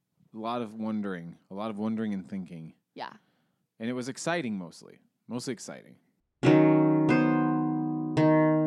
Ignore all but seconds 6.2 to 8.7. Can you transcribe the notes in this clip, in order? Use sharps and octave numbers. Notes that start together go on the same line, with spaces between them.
D#3 F#3 C#4
B3 C5
D#3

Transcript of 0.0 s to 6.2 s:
a lot of wondering, a lot of wondering and thinking, yeah. and it was exciting mostly, mostly exciting.